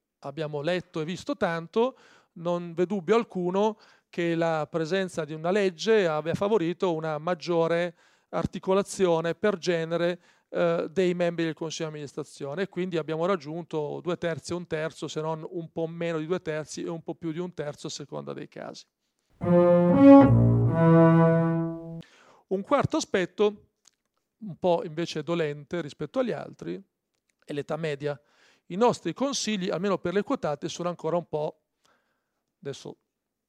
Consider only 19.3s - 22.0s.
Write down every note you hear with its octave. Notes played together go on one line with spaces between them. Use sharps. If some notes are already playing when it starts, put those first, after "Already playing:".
F3
C#4
A#1
E3